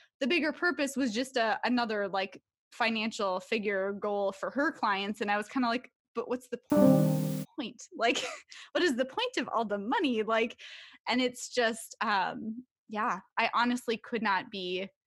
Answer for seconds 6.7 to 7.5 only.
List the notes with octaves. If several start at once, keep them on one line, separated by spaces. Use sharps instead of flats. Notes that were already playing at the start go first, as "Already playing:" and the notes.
D#3 G3 C4 D4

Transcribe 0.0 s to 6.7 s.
the bigger purpose was just a another like financial figure goal for her clients and i was kind of like but what's the